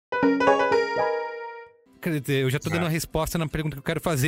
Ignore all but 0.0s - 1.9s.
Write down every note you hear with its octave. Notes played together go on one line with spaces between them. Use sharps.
B4
C#4 A#4
B4
G#4 C#5 D#5 G#5 B5
B4
G#4 A#4
B4 D#5 G#5 B5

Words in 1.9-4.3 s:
Quer dizer, eu já tô dando a resposta na pergunta que eu quero fazer.